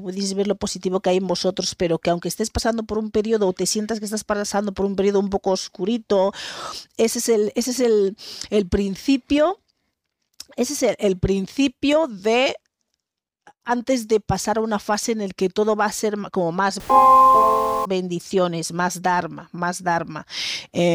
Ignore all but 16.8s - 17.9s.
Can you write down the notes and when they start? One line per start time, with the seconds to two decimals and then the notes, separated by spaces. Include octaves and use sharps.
16.89 C4 G#5 C6
17.34 A3